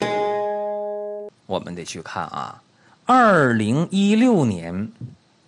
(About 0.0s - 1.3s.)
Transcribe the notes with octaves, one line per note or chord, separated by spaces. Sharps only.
G#3